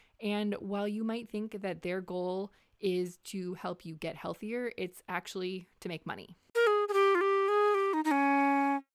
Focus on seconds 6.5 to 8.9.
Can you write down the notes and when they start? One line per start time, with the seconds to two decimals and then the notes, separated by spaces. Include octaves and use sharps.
6.55 A#4
6.67 G#4
6.88 G#4
6.93 G4
7.15 F4
7.21 G4
7.48 G#4
7.74 G4
7.93 D#4
8.05 D#4
8.11 C#4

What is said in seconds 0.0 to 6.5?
And while you might think that their goal is to help you get healthier, it's actually to make money.